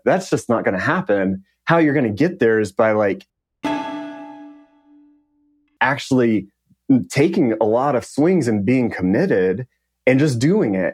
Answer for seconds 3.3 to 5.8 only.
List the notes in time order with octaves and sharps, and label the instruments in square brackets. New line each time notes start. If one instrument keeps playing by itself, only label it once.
[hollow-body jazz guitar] D4 E5 G#5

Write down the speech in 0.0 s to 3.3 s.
That's just not going to happen how you're going to get there is by like